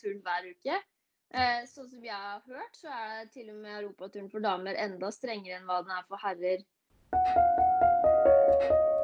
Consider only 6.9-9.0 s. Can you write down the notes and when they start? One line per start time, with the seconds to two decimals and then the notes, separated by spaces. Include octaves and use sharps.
7.13 F#5
7.36 F5
7.58 F#5
7.81 F5
8.04 D#5
8.25 C#5
8.48 C#5
8.70 D#5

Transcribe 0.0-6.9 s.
turen hver uke. Eh, sånn som jeg har hørt, så er til og med europaturen for damer enda strengere enn hva den er for herrer.